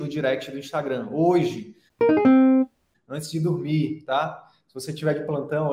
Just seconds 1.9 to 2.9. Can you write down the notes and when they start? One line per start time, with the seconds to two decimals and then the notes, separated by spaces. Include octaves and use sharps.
2.01 A#4
2.09 D#4
2.17 G#4
2.25 C4